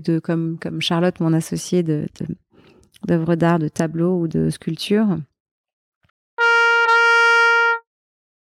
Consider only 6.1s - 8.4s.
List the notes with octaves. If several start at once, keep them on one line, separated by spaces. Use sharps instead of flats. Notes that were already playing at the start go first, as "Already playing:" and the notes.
A#4
A#4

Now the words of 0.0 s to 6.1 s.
de, comme, comme Charlotte, mon associée de, d'œuvres d'art, de tableaux ou de sculptures.